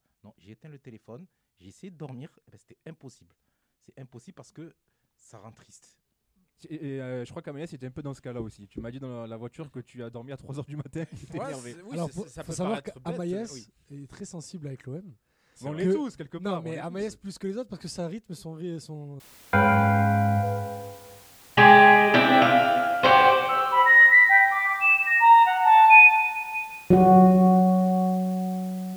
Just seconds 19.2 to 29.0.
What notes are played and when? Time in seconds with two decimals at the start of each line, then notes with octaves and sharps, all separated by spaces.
19.53 G#2 C#4 B4 F5 G5
21.57 G#3 G4 G#4
22.14 C4 D4 E4
22.42 F5
23.03 F#4 G4 C5
23.48 E6
23.71 B5
23.85 A#6
24.11 B6
24.29 G5
24.51 D6
24.80 E7
25.06 A#6
25.20 A#5
25.46 F#5
25.64 A5
25.89 D#7
26.90 F#3 F#4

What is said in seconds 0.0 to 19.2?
Non, j'ai éteint le téléphone, j'ai essayé de dormir. Eh ben, C'était impossible. C'est impossible parce que ça rend triste. Et, euh, je crois qu'Amélie c'était un peu dans ce cas-là aussi. Tu m'as dit dans la, la voiture que tu as dormi à 3h du matin. Tu étais énervé. Alors, faut, faut savoir qu'Amaïs est très sensible avec l'OM. On l'est tous quelque part. Non, on mais Amaïs plus que les autres parce que ça rythme son, ry- son,